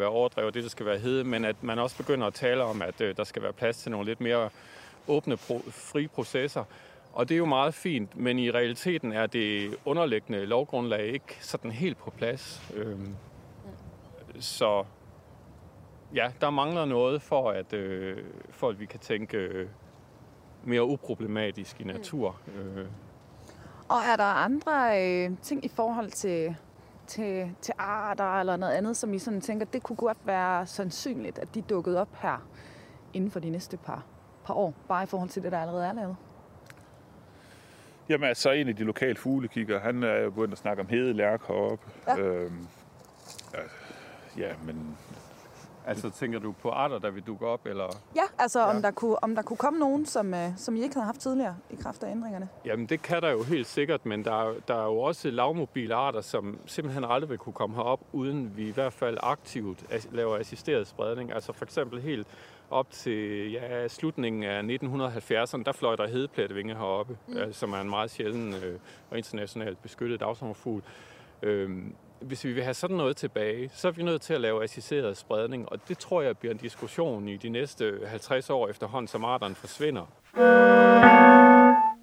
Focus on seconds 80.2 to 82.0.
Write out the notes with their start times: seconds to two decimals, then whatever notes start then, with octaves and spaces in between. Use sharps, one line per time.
80.38 G3 A#3 B4
81.03 B3 C#5 A5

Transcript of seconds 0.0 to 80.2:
være overdrevet, det det skal være hede, men at man også begynder at tale om, at øh, der skal være plads til nogle lidt mere åbne, pro- frie processer. Og det er jo meget fint, men i realiteten er det underliggende lovgrundlag ikke sådan helt på plads. Øhm, så ja, der mangler noget for, at, øh, for at vi kan tænke øh, mere uproblematisk i natur. Øh, Og er der andre øh, ting i forhold til, til, til arter eller noget andet, som I sådan tænker, det kunne godt være sandsynligt, at de dukkede op her inden for de næste par, par år, bare i forhold til det, der allerede er lavet? Jamen altså, en af de lokale fuglekigger, han er jo begyndt at snakke om hedelærk heroppe. Ja. Øhm, ja, men altså tænker du på arter, der vil dukke op, eller? Ja, altså ja. Om, der kunne, om der kunne komme nogen, som, øh, som I ikke havde haft tidligere i kraft af ændringerne. Jamen det kan der jo helt sikkert, men der, er- der er jo også lavmobile arter, som simpelthen aldrig vil kunne komme herop, uden vi i hvert fald aktivt laver assisteret spredning. Altså for eksempel helt op til ja, slutningen af 1970'erne, der fløj der hedeplettevinge heroppe, mm. som er en meget sjælden øh, og internationalt beskyttet dagsommerfugl. Øhm, hvis vi vil have sådan noget tilbage, så er vi nødt til at lave assisteret spredning, og det tror jeg bliver en diskussion i de næste 50 år efterhånden, som arterne forsvinder.